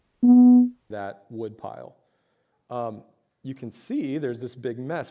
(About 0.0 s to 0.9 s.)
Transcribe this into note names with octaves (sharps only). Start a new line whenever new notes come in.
B3